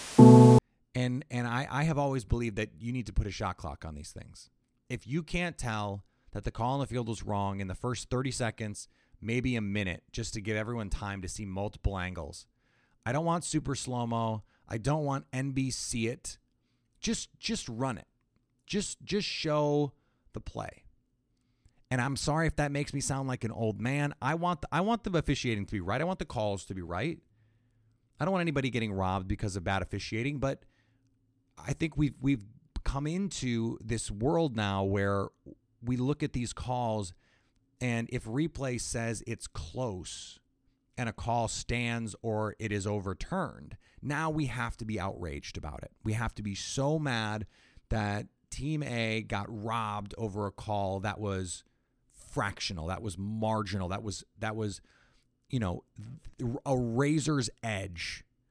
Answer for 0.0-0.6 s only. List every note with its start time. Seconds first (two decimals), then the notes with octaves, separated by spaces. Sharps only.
0.18 B2 A3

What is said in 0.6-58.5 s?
And and I, I have always believed that you need to put a shot clock on these things. If you can't tell that the call on the field was wrong in the first 30 seconds, maybe a minute, just to give everyone time to see multiple angles. I don't want super slow mo. I don't want NBC it. Just just run it. Just just show the play. And I'm sorry if that makes me sound like an old man. I want the, I want the officiating to be right. I want the calls to be right. I don't want anybody getting robbed because of bad officiating, but I think we've we've come into this world now where we look at these calls and if replay says it's close and a call stands or it is overturned, now we have to be outraged about it. We have to be so mad that team A got robbed over a call that was fractional, that was marginal, that was that was you know a razor's edge